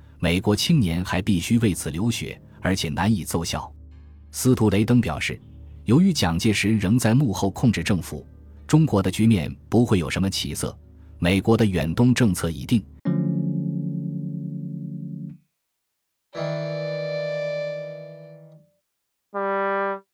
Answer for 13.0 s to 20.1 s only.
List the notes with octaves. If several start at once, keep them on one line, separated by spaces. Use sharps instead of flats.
D3 F3 F#3 A3 C#4
D#3 E3 D5
G3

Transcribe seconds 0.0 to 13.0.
美国青年还必须为此流血，而且难以奏效。司徒雷登表示，由于蒋介石仍在幕后控制政府，中国的局面不会有什么起色。美国的远东政策已定，